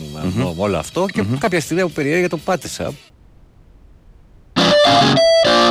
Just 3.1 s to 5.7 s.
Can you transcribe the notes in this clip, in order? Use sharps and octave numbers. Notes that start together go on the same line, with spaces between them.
F3 G#3 C#4 F4 B4 D5
D5
A#2 D3 G3 C#4 D5 F5
C#3 G#3 A#3 C#4 G#4
E5
A#3 F4 C5 D5